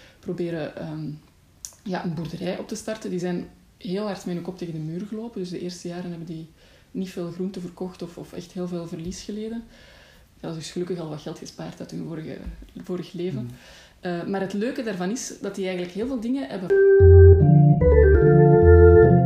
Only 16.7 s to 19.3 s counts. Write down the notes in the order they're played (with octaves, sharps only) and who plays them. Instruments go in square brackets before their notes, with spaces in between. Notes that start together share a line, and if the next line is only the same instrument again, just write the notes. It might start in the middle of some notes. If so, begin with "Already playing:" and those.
Already playing: [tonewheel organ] G4
F2
D3 F3
D2 B4
A4
G4
F4 A4
D3 F3
E2
C3 F3